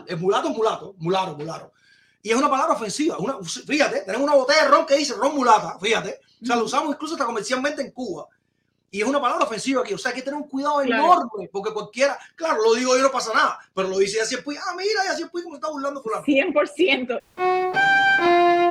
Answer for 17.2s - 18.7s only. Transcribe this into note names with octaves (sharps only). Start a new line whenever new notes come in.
F#4
G5
F4